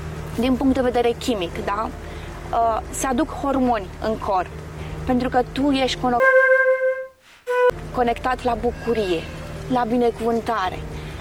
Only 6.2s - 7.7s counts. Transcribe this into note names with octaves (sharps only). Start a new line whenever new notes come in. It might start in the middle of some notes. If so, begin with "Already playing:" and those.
Already playing: C5
B4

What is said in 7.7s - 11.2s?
conectat la bucurie, la binecuvântare